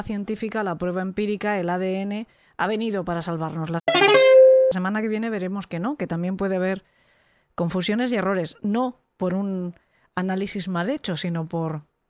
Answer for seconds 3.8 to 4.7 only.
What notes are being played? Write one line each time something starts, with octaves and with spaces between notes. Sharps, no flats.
E5
F4
G4
G#4
C5